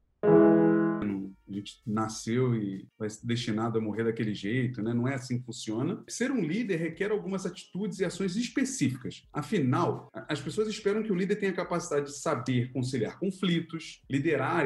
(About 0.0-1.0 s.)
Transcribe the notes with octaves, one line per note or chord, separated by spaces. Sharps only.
E3 G#3